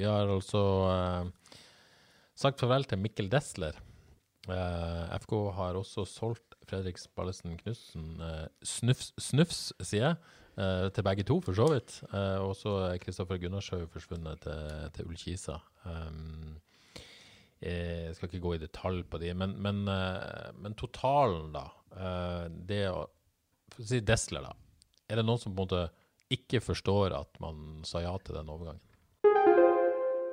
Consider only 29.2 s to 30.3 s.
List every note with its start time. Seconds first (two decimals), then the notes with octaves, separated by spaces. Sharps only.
29.24 G#4
29.35 G5
29.46 F4
29.57 C5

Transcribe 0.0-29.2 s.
Vi har altså eh, sagt farvel til Mikkel Desler. Uh, FK har også solgt Fredrik Spallesen Knutsen uh, Snufs, Snufs, sier jeg, uh, til begge to, for så vidt. Uh, er Kristoffer Gunnarshaug forsvunnet til, til Ullkisa. Um, Eh, Jeg skal ikke gå i detalj på de, men, men, eh, men totalen, da. eh, Det å si Desler, da. Er det noen som på en måte ikke forstår at man sa ja til den overgangen?